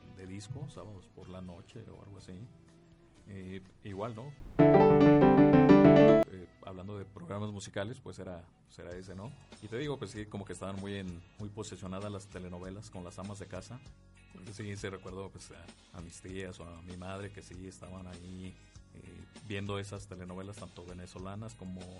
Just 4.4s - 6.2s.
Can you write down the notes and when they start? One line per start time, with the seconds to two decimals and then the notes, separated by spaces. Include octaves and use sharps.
4.59 D3 E4
4.74 G3 G4
4.80 A4
4.90 D3
5.01 D4
5.06 D3
5.21 G3 C4
5.37 D3 D4
5.53 D3 C4
5.69 G3 D4
5.84 D3 E4
5.96 A3 D4
6.08 E4